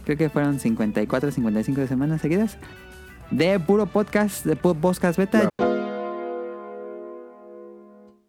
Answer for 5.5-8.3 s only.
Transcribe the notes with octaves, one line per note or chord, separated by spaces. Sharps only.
G#3 B3 F4 D#5 F5